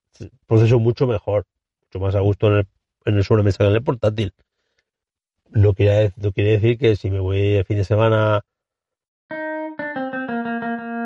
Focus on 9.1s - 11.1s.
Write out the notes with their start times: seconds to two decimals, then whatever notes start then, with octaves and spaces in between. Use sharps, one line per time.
9.31 D#4
9.79 D4
9.96 C4
10.13 C4
10.29 A#3
10.45 A#3
10.62 A#3
10.79 A#3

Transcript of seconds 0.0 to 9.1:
proceso mucho mejor, mucho más a gusto en el, en el sobremesa que en el portátil. No quiere, no quiere decir que si me voy el fin de semana